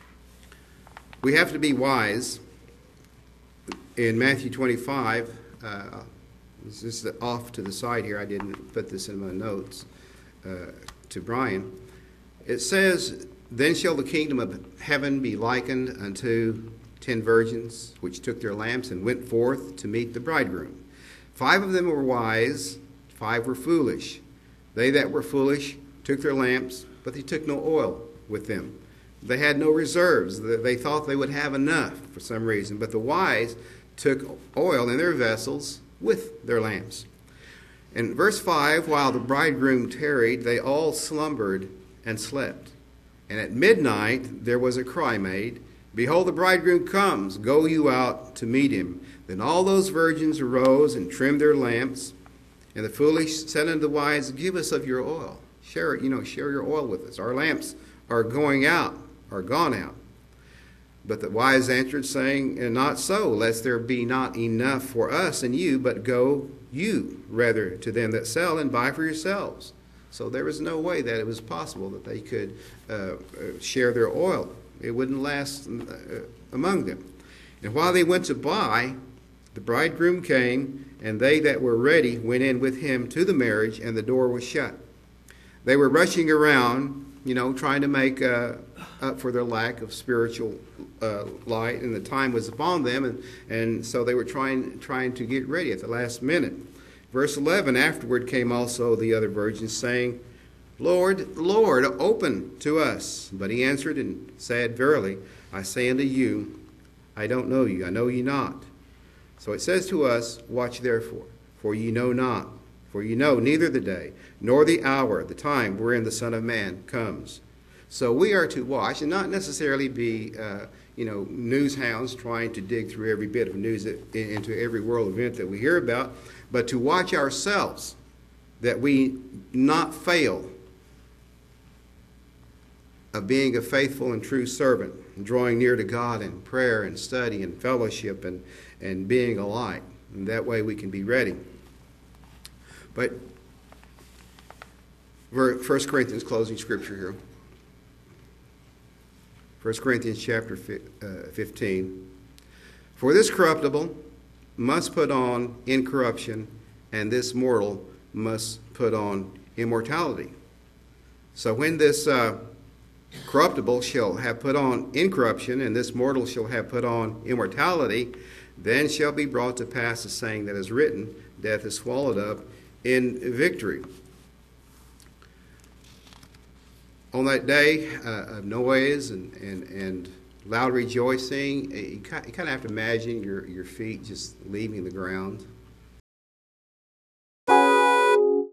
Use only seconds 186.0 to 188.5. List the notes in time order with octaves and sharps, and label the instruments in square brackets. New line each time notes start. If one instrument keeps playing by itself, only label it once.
[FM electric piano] C#4 F#4 G#4 [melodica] B4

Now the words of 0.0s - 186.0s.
We have to be wise. In Matthew 25, uh, this is off to the side here. I didn't put this in my notes uh, to Brian. It says, Then shall the kingdom of heaven be likened unto ten virgins, which took their lamps and went forth to meet the bridegroom. Five of them were wise, five were foolish. They that were foolish took their lamps, but they took no oil with them. They had no reserves. They thought they would have enough for some reason. But the wise took oil in their vessels with their lamps. In verse 5, while the bridegroom tarried, they all slumbered and slept. And at midnight there was a cry made, Behold, the bridegroom comes, go you out to meet him. Then all those virgins arose and trimmed their lamps. And the foolish said unto the wise, Give us of your oil. Share, it, you know, share your oil with us. Our lamps are going out, are gone out. But the wise answered, saying, Not so, lest there be not enough for us and you, but go you rather to them that sell and buy for yourselves. So there was no way that it was possible that they could uh, uh share their oil. It wouldn't last uh, among them. And while they went to buy, the bridegroom came, and they that were ready went in with him to the marriage, and the door was shut. They were rushing around, you know, trying to make uh, up for their lack of spiritual uh, light, and the time was upon them, and, and so they were trying, trying to get ready at the last minute. Verse 11 Afterward came also the other virgins, saying, Lord, Lord, open to us. But he answered and said, Verily, I say unto you, I don't know you, I know you not. So it says to us, Watch therefore, for ye know not, for ye know neither the day, nor the hour, the time wherein the Son of Man comes. So we are to watch and not necessarily be, uh, you know, news hounds trying to dig through every bit of news that, into every world event that we hear about, but to watch ourselves that we not fail of being a faithful and true servant, drawing near to God in prayer and study and fellowship and, and being a light. And that way we can be ready. But 1 Corinthians closing scripture here. 1 Corinthians chapter uh, 15. For this corruptible must put on incorruption, and this mortal must put on immortality. So when this uh, corruptible shall have put on incorruption, and this mortal shall have put on immortality, then shall be brought to pass the saying that is written, Death is swallowed up in victory. On that day uh, of noise and, and, and loud rejoicing, you kind of have to imagine your, your feet just leaving the ground